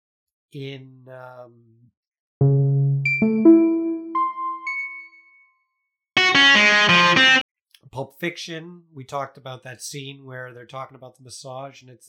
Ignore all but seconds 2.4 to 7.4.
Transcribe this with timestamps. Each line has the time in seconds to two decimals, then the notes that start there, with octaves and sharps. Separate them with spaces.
2.41 C#3
3.05 D7
3.22 A3
3.45 E4
4.15 C6
4.67 C#7
6.17 F#4
6.35 C#4
6.55 G#3
6.89 F3
7.17 C4